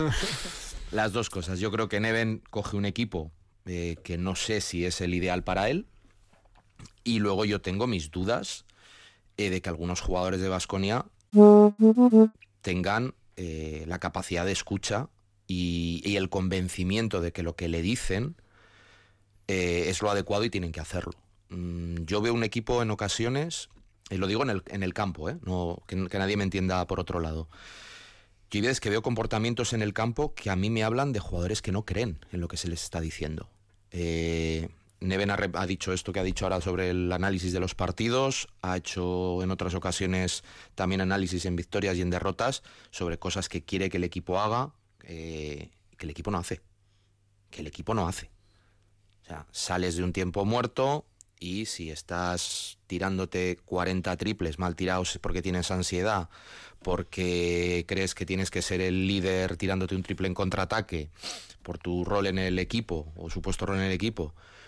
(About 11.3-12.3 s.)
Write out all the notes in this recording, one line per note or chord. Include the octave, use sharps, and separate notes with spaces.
G#3
A3
B3
A3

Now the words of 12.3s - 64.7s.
tengan eh, la capacidad de escucha y, el convencimiento de que lo que le dicen eh, es lo adecuado y tienen que hacerlo. Mm, yo veo un equipo en ocasiones, y lo digo en el, en el campo, que, nadie me entienda por otro lado. Yo hay que veo comportamientos en el campo que a mí me hablan de jugadores que no creen en lo que se les está diciendo. Eh, Neven ha, ha dicho esto que ha dicho ahora sobre el análisis de los partidos, ha hecho en otras ocasiones también análisis en victorias y en derrotas sobre cosas que quiere que el equipo haga, eh, que el equipo no hace. Que el equipo no hace. O sea, sales de un tiempo muerto y si estás tirándote 40 triples mal tirados porque tienes ansiedad, porque crees que tienes que ser el líder tirándote un triple en contraataque por tu rol en el equipo o supuesto rol en el equipo